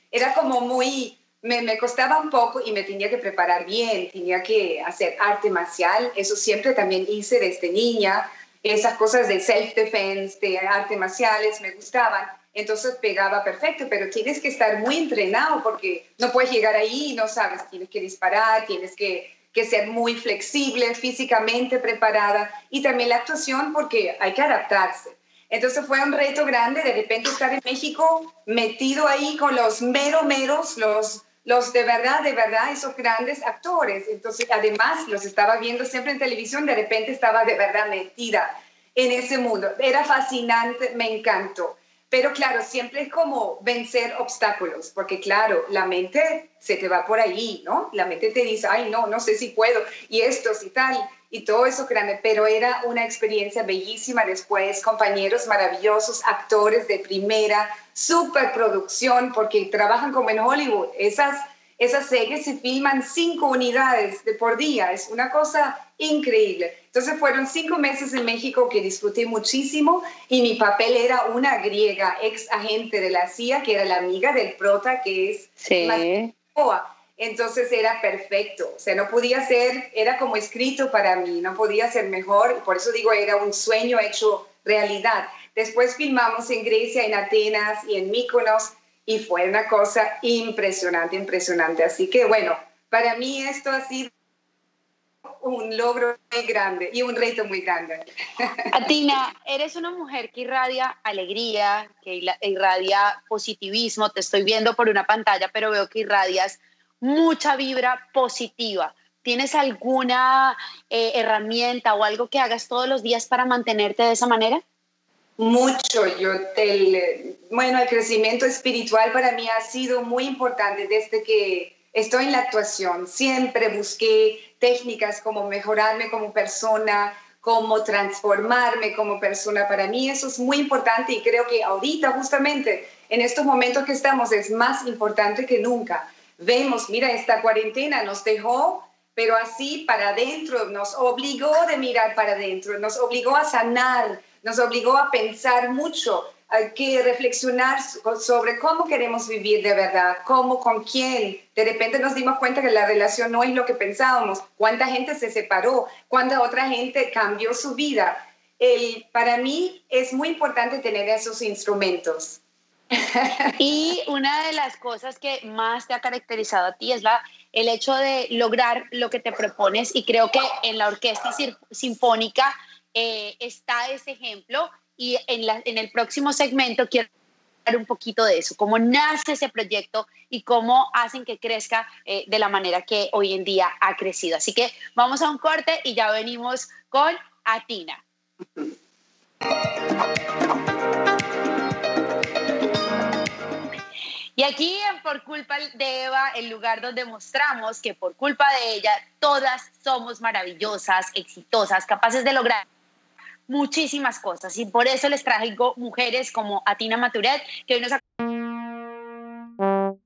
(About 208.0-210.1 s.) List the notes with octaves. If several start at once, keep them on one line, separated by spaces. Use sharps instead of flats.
A#3
G3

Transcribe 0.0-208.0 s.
Era como muy me, costaba un poco y me tenía que preparar bien, tenía que hacer arte marcial, eso siempre también hice desde niña, esas cosas de self-defense, de arte marciales, me gustaban, entonces pegaba perfecto, pero tienes que estar muy entrenado porque no puedes llegar ahí y no sabes, tienes que disparar, tienes que, que ser muy flexible, físicamente preparada y también la actuación porque hay que adaptarse. Entonces fue un reto grande de repente estar en México metido ahí con los mero meros, los los de verdad, de verdad, esos grandes actores. Entonces, además, los estaba viendo siempre en televisión, de repente estaba de verdad metida en ese mundo. Era fascinante, me encantó. Pero claro, siempre es como vencer obstáculos, porque claro, la mente se te va por ahí, ¿no? La mente te dice, ay, no, no sé si puedo, y esto, y tal, y todo eso grande, pero era una experiencia bellísima después, compañeros maravillosos, actores de primera, superproducción, porque trabajan como en Hollywood, esas, esas series se filman cinco unidades de por día, es una cosa increíble. Entonces fueron cinco meses en México que disfruté muchísimo y mi papel era una griega, ex agente de la CIA, que era la amiga del prota, que es... Sí. Entonces era perfecto, o sea, no podía ser, era como escrito para mí, no podía ser mejor, y por eso digo, era un sueño hecho realidad. Después filmamos en Grecia, en Atenas y en Mykonos, y fue una cosa impresionante, impresionante. Así que bueno, para mí esto ha sido un logro muy grande y un reto muy grande. Atina, eres una mujer que irradia alegría, que irradia positivismo. Te estoy viendo por una pantalla, pero veo que irradias mucha vibra positiva. ¿Tienes alguna eh, herramienta o algo que hagas todos los días para mantenerte de esa manera? Mucho. Yo, el, bueno, el crecimiento espiritual para mí ha sido muy importante desde que estoy en la actuación. Siempre busqué técnicas como mejorarme como persona, cómo transformarme como persona. Para mí eso es muy importante y creo que ahorita justamente en estos momentos que estamos es más importante que nunca. Vemos, mira, esta cuarentena nos dejó, pero así para adentro, nos obligó de mirar para adentro, nos obligó a sanar, nos obligó a pensar mucho, hay que reflexionar sobre cómo queremos vivir de verdad, cómo, con quién. De repente nos dimos cuenta que la relación no es lo que pensábamos, cuánta gente se separó, cuánta otra gente cambió su vida. El, para mí es muy importante tener esos instrumentos. Y una de las cosas que más te ha caracterizado a ti es la, el hecho de lograr lo que te propones y creo que en la orquesta sinfónica eh, está ese ejemplo y en, la, en el próximo segmento quiero hablar un poquito de eso, cómo nace ese proyecto y cómo hacen que crezca eh, de la manera que hoy en día ha crecido. Así que vamos a un corte y ya venimos con Atina. Y aquí Por culpa de Eva, el lugar donde mostramos que por culpa de ella todas somos maravillosas, exitosas, capaces de lograr muchísimas cosas y por eso les traigo mujeres como Atina Maturet, que hoy nos ha